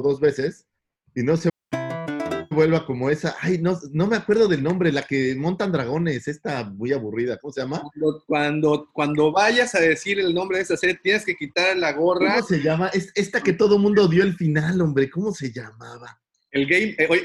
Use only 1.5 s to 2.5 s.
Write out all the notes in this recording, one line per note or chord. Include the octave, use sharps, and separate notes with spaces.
C3 E4
E3
D3 D4
E4
E2
E4 G4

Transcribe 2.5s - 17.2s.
vuelva como esa. Ay, no, no me acuerdo del nombre, la que montan dragones, esta muy aburrida, ¿cómo se llama? Cuando, cuando, cuando vayas a decir el nombre de esa serie, tienes que quitar la gorra. ¿Cómo se llama? Es esta que todo mundo dio el final, hombre, ¿cómo se llamaba? El Game, eh,